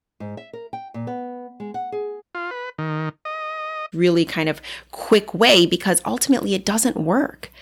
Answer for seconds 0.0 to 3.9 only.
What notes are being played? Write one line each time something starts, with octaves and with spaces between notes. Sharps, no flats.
G#2
E5
A#4
G5
A#2
B3
G#3
F#5
G#4
F4
B4
D#3
D#5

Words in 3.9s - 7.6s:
really kind of quick way because ultimately it doesn't work.